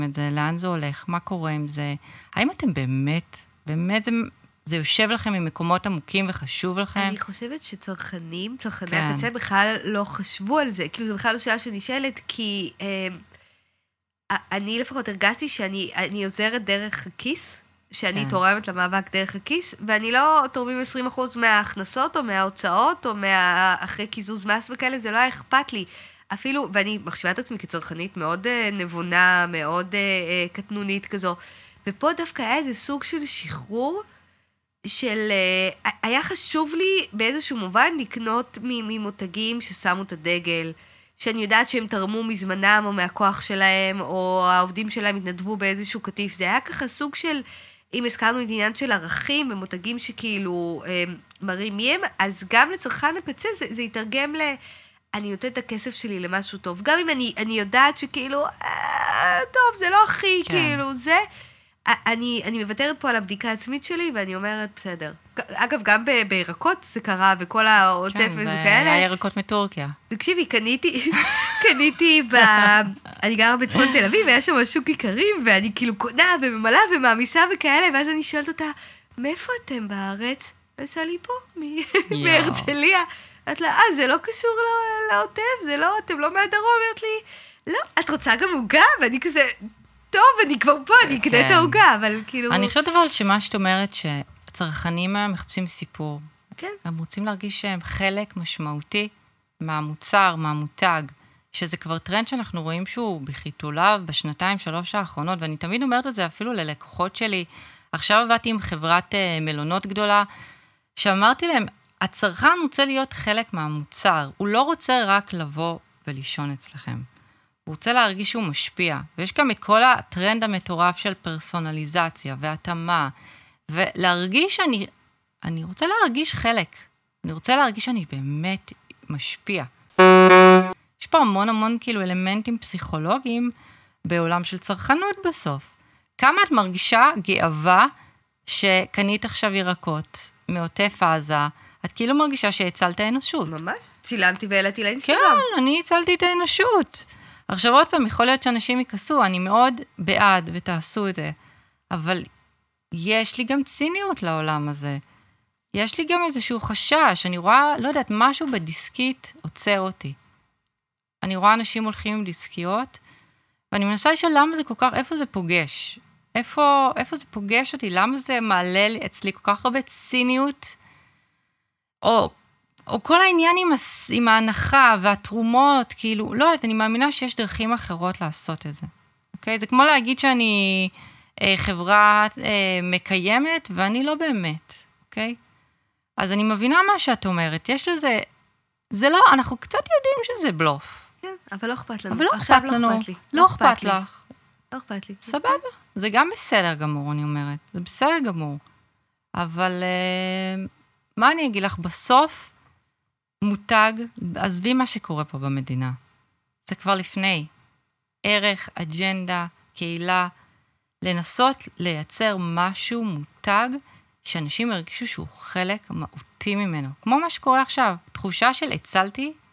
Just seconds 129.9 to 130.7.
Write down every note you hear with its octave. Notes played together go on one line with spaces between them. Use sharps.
F#3
F#3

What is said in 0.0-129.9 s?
את זה? לאן זה הולך? מה קורה עם זה? האם אתם באמת, באמת זה זה יושב לכם ממקומות עמוקים וחשוב לכם. אני חושבת שצרכנים, צרכני כן. הקצה בכלל לא חשבו על זה. כאילו, זו בכלל לא שאלה שנשאלת, כי אה, אני לפחות הרגשתי שאני אני עוזרת דרך הכיס, שאני כן. תורמת למאבק דרך הכיס, ואני לא תורמים 20% מההכנסות או מההוצאות או מה... אחרי קיזוז מס וכאלה, זה לא היה אכפת לי. אפילו, ואני מחשיבה את עצמי כצרכנית מאוד אה, נבונה, מאוד אה, אה, קטנונית כזו, ופה דווקא היה איזה סוג של שחרור. של... אה, היה חשוב לי באיזשהו מובן לקנות ממותגים ששמו את הדגל, שאני יודעת שהם תרמו מזמנם או מהכוח שלהם, או העובדים שלהם התנדבו באיזשהו קטיף. זה היה ככה סוג של, אם הזכרנו את העניין של ערכים ומותגים שכאילו אה, מראים מי הם, אז גם לצרכן הקצה זה, זה יתרגם ל... אני נותנת את הכסף שלי למשהו טוב. גם אם אני, אני יודעת שכאילו, אה, טוב, זה לא הכי, כן. כאילו, זה... אני, אני מוותרת פה על הבדיקה העצמית שלי, ואני אומרת, בסדר. אגב, גם ב- בירקות זה קרה, וכל העוטף כן, וזה זה כאלה. היה ירקות מטורקיה. תקשיבי, קניתי, קניתי ב... אני גרה בצפון תל אביב, והיה שם שוק איכרים, ואני כאילו קונה וממלאה ומעמיסה וכאלה, ואז אני שואלת אותה, מאיפה אתם בארץ? עשה לי פה, מהרצליה. אמרת לה, אה, זה לא קשור לא- לעוטף, זה לא, אתם לא מהדרום? אומרת לי, לא, את רוצה גם עוגה? ואני כזה, טוב, אני כבר פה, אני אקנה את כן. העוגה, אבל כאילו... אני חושבת אבל שמה שאת אומרת, שהצרכנים היום מחפשים סיפור. כן. הם רוצים להרגיש שהם חלק משמעותי מהמוצר, מהמותג, שזה כבר טרנד שאנחנו רואים שהוא בחיתוליו בשנתיים, שלוש האחרונות, ואני תמיד אומרת את זה אפילו ללקוחות שלי. עכשיו עבדתי עם חברת אה, מלונות גדולה, שאמרתי להם, הצרכן רוצה להיות חלק מהמוצר, הוא לא רוצה רק לבוא ולישון אצלכם. הוא רוצה להרגיש שהוא משפיע, ויש גם את כל הטרנד המטורף של פרסונליזציה והתאמה, ולהרגיש שאני, אני רוצה להרגיש חלק, אני רוצה להרגיש שאני באמת משפיע.